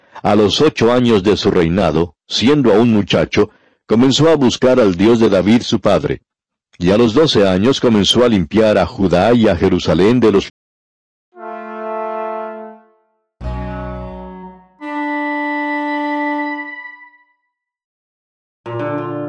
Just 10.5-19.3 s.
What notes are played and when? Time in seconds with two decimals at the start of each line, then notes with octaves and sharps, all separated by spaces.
11.35 A3 F4
13.41 B1 F#2 F#3 D#5
14.81 D4 B5
18.66 A#2
18.79 D3
18.98 F4